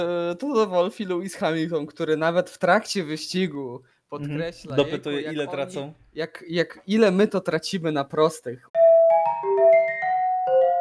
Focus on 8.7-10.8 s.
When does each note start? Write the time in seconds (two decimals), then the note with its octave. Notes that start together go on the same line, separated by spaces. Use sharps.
8.75 E5
9.10 G#5
9.26 A#5
9.43 G4
9.58 E5
9.73 C7
9.88 A#6
10.02 F#5
10.47 C5
10.61 F5